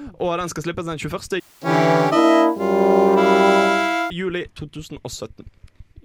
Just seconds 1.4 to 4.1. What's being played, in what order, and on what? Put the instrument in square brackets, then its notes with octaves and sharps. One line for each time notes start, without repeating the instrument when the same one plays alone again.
[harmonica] D3 C#4 G4 [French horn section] E3
[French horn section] A#3 D4 E4 [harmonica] D#5 E5
[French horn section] F#2 G3 [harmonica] F4
[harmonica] E4 F5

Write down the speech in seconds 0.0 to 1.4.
Og den skal slippes den 21.